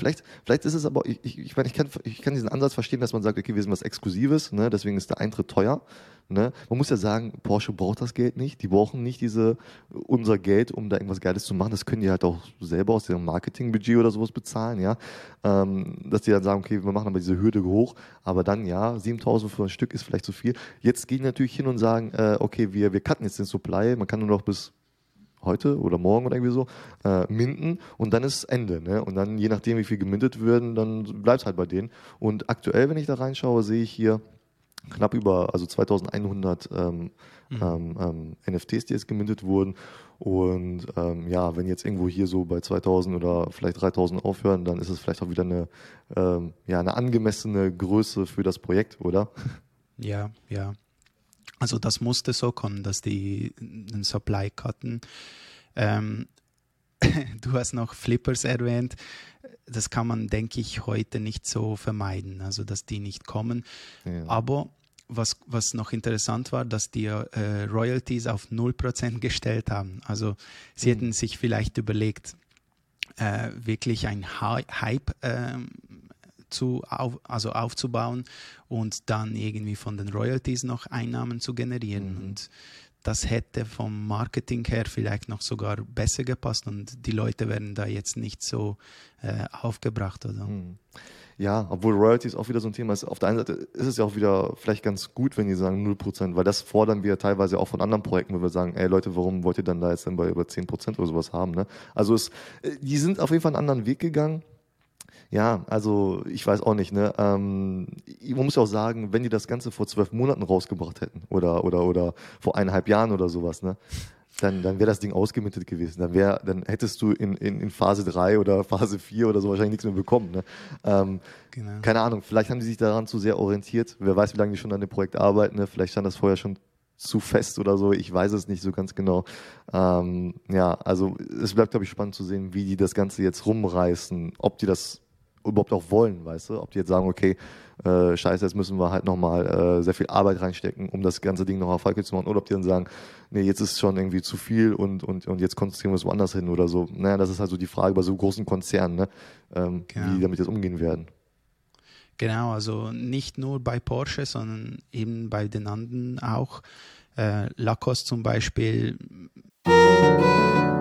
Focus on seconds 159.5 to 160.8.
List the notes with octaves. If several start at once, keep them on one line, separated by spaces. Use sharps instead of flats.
F2 A#4
F#3
D3
F#3 B4
A3
D3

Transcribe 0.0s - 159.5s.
Vielleicht, vielleicht ist es aber, ich, ich, ich, meine, ich, kann, ich kann diesen Ansatz verstehen, dass man sagt, okay, wir sind was Exklusives, ne? deswegen ist der Eintritt teuer. Ne? Man muss ja sagen, Porsche braucht das Geld nicht. Die brauchen nicht diese unser Geld, um da irgendwas Geiles zu machen. Das können die halt auch selber aus ihrem Marketingbudget oder sowas bezahlen, ja. Ähm, dass die dann sagen, okay, wir machen aber diese Hürde hoch, aber dann ja, 7000 für ein Stück ist vielleicht zu viel. Jetzt gehen die natürlich hin und sagen, äh, okay, wir, wir cutten jetzt den Supply, man kann nur noch bis heute oder morgen oder irgendwie so, äh, minden und dann ist Ende. Ne? Und dann, je nachdem, wie viel gemintet werden, dann bleibt es halt bei denen. Und aktuell, wenn ich da reinschaue, sehe ich hier knapp über, also 2100 ähm, mhm. ähm, ähm NFTs, die jetzt gemintet wurden. Und ähm, ja, wenn jetzt irgendwo hier so bei 2000 oder vielleicht 3000 aufhören, dann ist es vielleicht auch wieder eine, ähm, ja, eine angemessene Größe für das Projekt, oder? Ja, ja. Also das musste so kommen, dass die den Supply cutten. Ähm, du hast noch Flippers erwähnt. Das kann man, denke ich, heute nicht so vermeiden, also dass die nicht kommen. Ja. Aber was, was noch interessant war, dass die äh, Royalties auf 0% gestellt haben. Also sie mhm. hätten sich vielleicht überlegt, äh, wirklich ein Hype äh, zu, auf, also aufzubauen und dann irgendwie von den Royalties noch Einnahmen zu generieren. Mhm. Und das hätte vom Marketing her vielleicht noch sogar besser gepasst und die Leute werden da jetzt nicht so äh, aufgebracht oder. Mhm. Ja, obwohl Royalties auch wieder so ein Thema ist. Auf der einen Seite ist es ja auch wieder vielleicht ganz gut, wenn die sagen 0%, weil das fordern wir teilweise auch von anderen Projekten, wo wir sagen, ey Leute, warum wollt ihr dann da jetzt dann bei über 10% oder sowas haben? Ne? Also es, äh, die sind auf jeden Fall einen anderen Weg gegangen. Ja, also ich weiß auch nicht, ne? Ähm, man muss ja auch sagen, wenn die das Ganze vor zwölf Monaten rausgebracht hätten oder oder oder vor eineinhalb Jahren oder sowas, ne? Dann, dann wäre das Ding ausgemittet gewesen. Dann wäre, dann hättest du in, in, in Phase drei oder Phase vier oder so wahrscheinlich nichts mehr bekommen. Ne? Ähm, genau. Keine Ahnung, vielleicht haben die sich daran zu sehr orientiert. Wer weiß, wie lange die schon an dem Projekt arbeiten. Ne? Vielleicht stand das vorher schon zu fest oder so. Ich weiß es nicht so ganz genau. Ähm, ja, also es bleibt, glaube ich, spannend zu sehen, wie die das Ganze jetzt rumreißen. Ob die das überhaupt auch wollen, weißt du? Ob die jetzt sagen, okay, äh, scheiße, jetzt müssen wir halt nochmal äh, sehr viel Arbeit reinstecken, um das ganze Ding noch erfolgreich zu machen, oder ob die dann sagen, nee, jetzt ist schon irgendwie zu viel und, und, und jetzt konzentrieren wir uns woanders hin oder so. Naja, das ist halt so die Frage bei so großen Konzernen, ne? ähm, genau. wie die damit jetzt umgehen werden. Genau, also nicht nur bei Porsche, sondern eben bei den anderen auch. Äh, Lacoste zum Beispiel